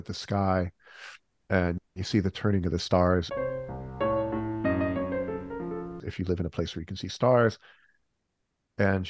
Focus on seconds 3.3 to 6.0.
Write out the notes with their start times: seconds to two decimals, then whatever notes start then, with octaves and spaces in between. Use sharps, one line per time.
3.31 C#5
3.36 C3 C5
3.68 C2
4.01 A2 C#5
4.32 A2
4.64 F#2 D#5
4.81 D#5
4.96 F#2 C#5
5.12 C5
5.28 C#3 A4
5.50 A#4
5.60 F3
5.71 A4